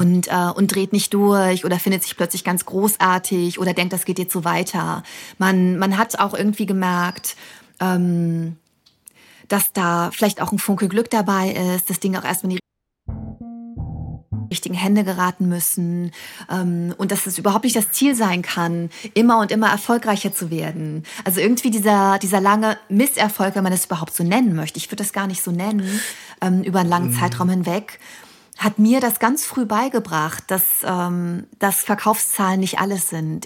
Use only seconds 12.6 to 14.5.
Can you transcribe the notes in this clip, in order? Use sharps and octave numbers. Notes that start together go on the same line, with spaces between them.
E1 E2 G#2 A3
A#3
E1 D#2 A2
G#2 A3 B3